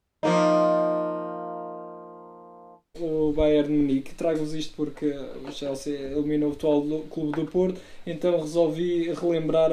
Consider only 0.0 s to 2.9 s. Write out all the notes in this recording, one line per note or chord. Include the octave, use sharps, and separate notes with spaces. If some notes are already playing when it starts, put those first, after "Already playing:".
F3 A#3 D#4